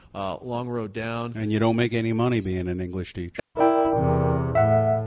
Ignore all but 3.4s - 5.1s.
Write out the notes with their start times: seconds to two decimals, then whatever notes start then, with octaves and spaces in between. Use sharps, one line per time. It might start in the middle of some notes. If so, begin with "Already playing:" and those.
3.57 E4 A#4 D5 G5
3.97 E2 C3
4.55 A2 E5 F#5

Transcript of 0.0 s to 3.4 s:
uh, long road down. and you don't make any money being an English teacher.